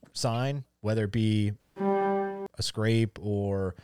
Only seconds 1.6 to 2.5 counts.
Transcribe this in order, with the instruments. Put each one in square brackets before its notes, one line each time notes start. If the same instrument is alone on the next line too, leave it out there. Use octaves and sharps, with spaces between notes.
[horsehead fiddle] G3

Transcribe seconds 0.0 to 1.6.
sign, whether it be